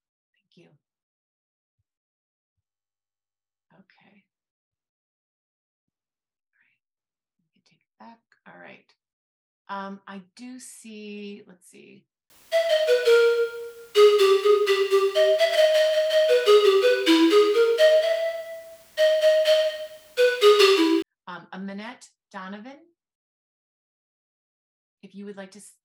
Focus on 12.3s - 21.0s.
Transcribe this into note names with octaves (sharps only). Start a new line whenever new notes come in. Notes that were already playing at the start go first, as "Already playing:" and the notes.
E5
D#5
B4
A#4
G#4
G4
G#4
G4
G4
D#5
E5
E5
D#5
D#5
D#5
D#5
B4
G#4
G4
B4
E4
G#4
A#4
D#5
E5
D#5
D#5
D#5
B4
G#4
G4
E4